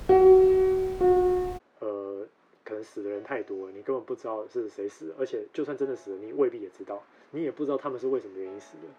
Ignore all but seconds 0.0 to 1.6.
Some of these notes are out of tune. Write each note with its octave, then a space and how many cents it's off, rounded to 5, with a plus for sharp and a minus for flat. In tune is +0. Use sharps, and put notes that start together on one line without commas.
F#4 +30
F#4 -30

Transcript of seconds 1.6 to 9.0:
呃，可能死的人太多了，你根本不知道是谁死，而且就算真的死了，你未必也知道，你也不知道他们是为什么原因死的。